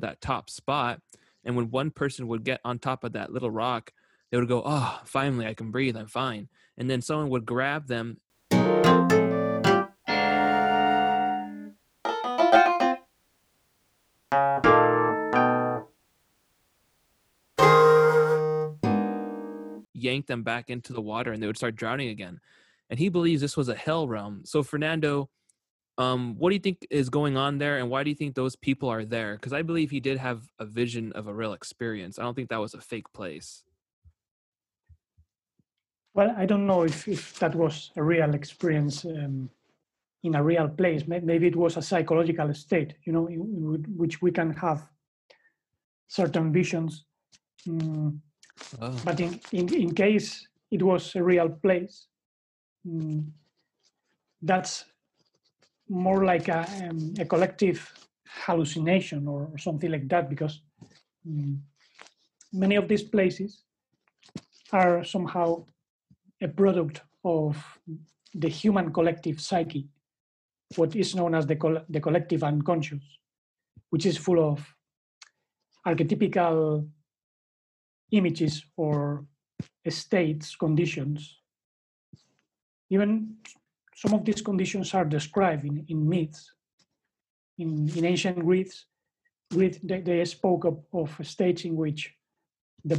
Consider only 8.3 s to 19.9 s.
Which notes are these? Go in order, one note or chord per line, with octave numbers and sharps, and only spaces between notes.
B2 D#3 F#3 G#3 D#4 G#4
F4 A4 A#4
F3 C4
A2 G#3 A4
D5
G3 F4 G4 G5
D2 G#3 D4 F5 F#5 A#5
A4 A#4
B3
E4 F4
F4 F#4 F5 G5
F4
C4 F4
C#3
A#2 A#3 D#4 A4 F5
B2 G5
D#3 G#4 A#4 C5
G#3 A#3 B3 D4 D#4 F#4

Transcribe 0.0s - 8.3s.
that top spot. And when one person would get on top of that little rock they would go oh finally i can breathe. I'm fine. And then someone would grab them